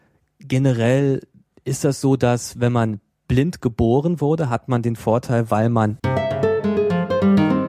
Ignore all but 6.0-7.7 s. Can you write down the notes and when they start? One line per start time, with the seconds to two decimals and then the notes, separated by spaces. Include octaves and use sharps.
6.04 C3
6.17 E5
6.31 C#3
6.43 A4
6.64 G#3
6.77 G#4
6.90 F3
7.10 C5
7.22 G3
7.37 D#3
7.50 C4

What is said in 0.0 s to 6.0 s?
generell ist das so, dass wenn man blind geboren wurde, hat man den Vorteil, weil man